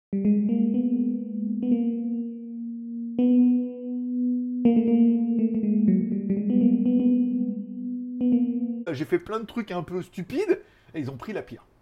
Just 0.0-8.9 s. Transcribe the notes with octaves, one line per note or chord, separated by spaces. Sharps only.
G3
G#3
A#3
B3
B3
A#3
B3
A#3
A3
A#3
A3
A3
G#3
F#3
F#3
G3
G3
G#3
B3
A#3
B3
B3
B3
A#3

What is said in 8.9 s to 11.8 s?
J'ai fait plein de trucs un peu stupides. Et ils ont pris la pire.